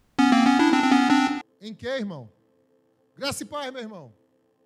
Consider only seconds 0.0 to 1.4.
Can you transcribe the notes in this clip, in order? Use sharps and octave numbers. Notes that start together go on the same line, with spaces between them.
B3 C#4
A#3 C4
B3 C#4
D4 E4
C4 D4
C4
B3 C#4
C4 D4